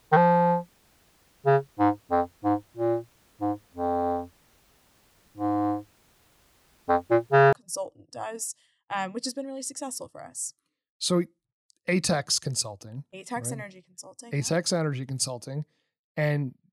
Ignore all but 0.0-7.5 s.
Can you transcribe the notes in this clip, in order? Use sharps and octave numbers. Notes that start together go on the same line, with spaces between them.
D#3
F3
C#3
G#2
F2
G#2
A#2
G#2
F2
G#2
F2
A#2
C#3